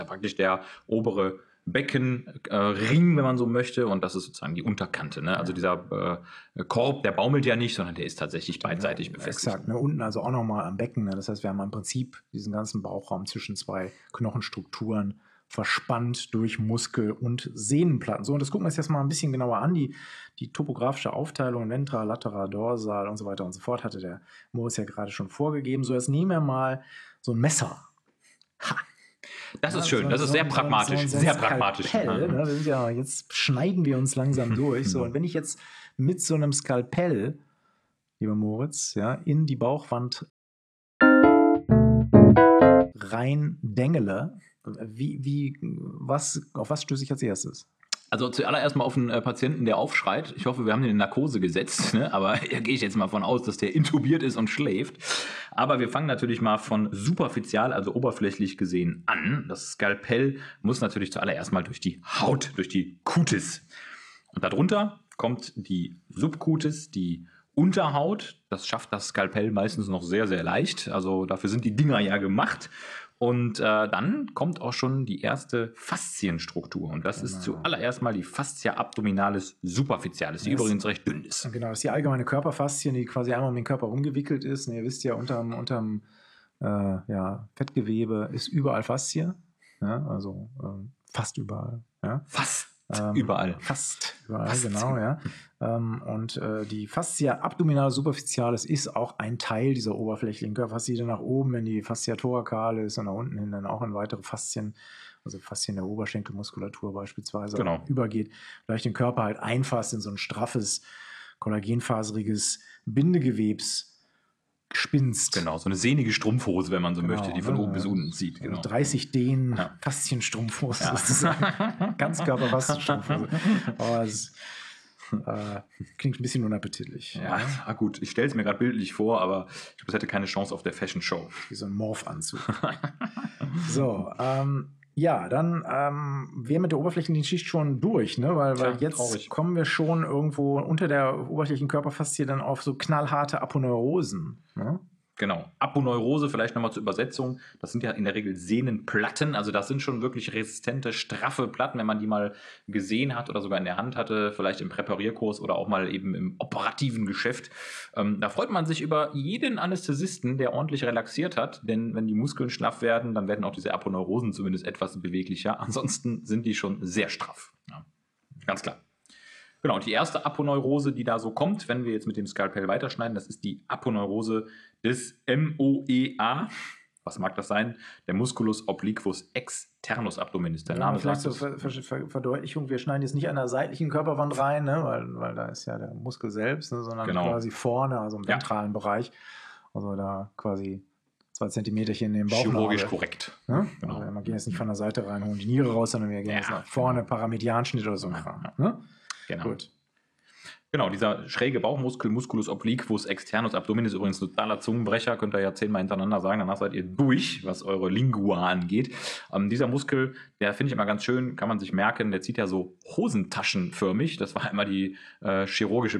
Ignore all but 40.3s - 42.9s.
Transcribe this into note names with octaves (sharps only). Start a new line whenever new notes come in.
C4 D#4 C5 F6 A6
D4 E4 A4 F5
D2 B2 A3
C#2 G2 A#2 G#3 A3 C#4
E4 B4 F#5
G1 C4 A4 C5 D#5 F5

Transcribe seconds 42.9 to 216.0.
rein dengele, wie, wie, was, auf was stöße ich als erstes? Also zuallererst mal auf einen äh, Patienten, der aufschreit. Ich hoffe, wir haben den in Narkose gesetzt, ne? aber da gehe ich jetzt mal von aus, dass der intubiert ist und schläft. Aber wir fangen natürlich mal von superficial, also oberflächlich gesehen, an. Das Skalpell muss natürlich zuallererst mal durch die Haut, durch die Cutis. Und darunter kommt die Subcutis, die Unterhaut. Das schafft das Skalpell meistens noch sehr, sehr leicht. Also dafür sind die Dinger ja gemacht. Und äh, dann kommt auch schon die erste Faszienstruktur. Und das genau. ist zuallererst mal die Fascia abdominalis superficialis, die das übrigens recht dünn ist. Genau, das ist die allgemeine Körperfaszien, die quasi einmal um den Körper rumgewickelt ist. Und ihr wisst ja, unterm, unterm äh, ja, Fettgewebe ist überall Faszie. Ja, also äh, fast überall. Ja. Fast ähm, überall. Fast überall, fast. genau, ja. Ähm, und äh, die Fascia abdominale superficialis ist auch ein Teil dieser oberflächlichen Körperfaszie, nach oben in die Fascia thoracalis und nach unten hin dann auch in weitere Faszien, also Faszien der Oberschenkelmuskulatur beispielsweise, genau. übergeht, gleich den Körper halt einfasst in so ein straffes, kollagenfaseriges Bindegewebs. Gespinst. Genau, so eine sehnige Strumpfhose, wenn man so Genau, möchte, die von ne? oben bis unten zieht. Also Genau. 30 Dehn, Ja. Faszienstrumpfhose sozusagen. Ganzkörper-Faszienstrumpfhose. Aber es äh, klingt ein bisschen unappetitlich. Ja, ah, gut, ich stelle es mir gerade bildlich vor, aber ich glaube, es hätte keine Chance auf der Fashion Show. Wie so ein Morph-Anzug. so, ähm, ja, dann ähm, wären mit der Oberflächenschicht schon durch, ne? Weil, weil jetzt traurig. kommen wir schon irgendwo unter der oberflächlichen Körperfaszie dann auf so knallharte Aponeurosen. Ne? Genau. Aponeurose, vielleicht nochmal zur Übersetzung. Das sind ja in der Regel Sehnenplatten. Also das sind schon wirklich resistente, straffe Platten, wenn man die mal gesehen hat oder sogar in der Hand hatte, vielleicht im Präparierkurs oder auch mal eben im operativen Geschäft. Ähm, da freut man sich über jeden Anästhesisten, der ordentlich relaxiert hat. Denn wenn die Muskeln schlaff werden, dann werden auch diese Aponeurosen zumindest etwas beweglicher. Ansonsten sind die schon sehr straff. Ja. Ganz klar. Genau, und die erste Aponeurose, die da so kommt, wenn wir jetzt mit dem Skalpell weiterschneiden, das ist die Aponeurose des MOEA. Was mag das sein? Der Musculus obliquus externus abdominis. Der Ja, Name vielleicht sagt zur. Ver Ver Ver Verdeutlichung, wir schneiden jetzt nicht an der seitlichen Körperwand rein, ne? weil, weil da ist ja der Muskel selbst, ne? sondern Genau. quasi vorne, also im Ja. ventralen Bereich. Also da quasi zwei Zentimeterchen in den Bauch. Chirurgisch korrekt. Ne? Genau. Also wir gehen jetzt nicht von der Seite rein, holen die Niere raus, sondern wir gehen Ja. jetzt nach vorne, Paramedianschnitt oder so. Ja. Ne? Genau. Gut. Genau, dieser schräge Bauchmuskel, Musculus obliquus externus abdominis, übrigens ein totaler Zungenbrecher, könnt ihr ja zehnmal hintereinander sagen, danach seid ihr durch, was eure Lingua angeht. Ähm, dieser Muskel, der finde ich immer ganz schön, kann man sich merken, der zieht ja so hosentaschenförmig. Das war immer die äh, chirurgische